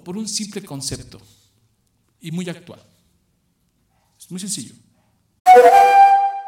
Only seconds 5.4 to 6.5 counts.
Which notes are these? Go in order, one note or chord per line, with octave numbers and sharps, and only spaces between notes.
F#5
B4
F5
G5